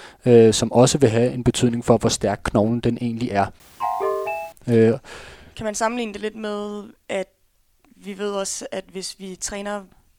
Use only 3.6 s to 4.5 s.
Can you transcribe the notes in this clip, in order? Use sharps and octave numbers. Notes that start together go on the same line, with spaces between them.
F5 F#5 G#5 A#5 C6
G4 A4 D#5 C6
E5 G#5 E7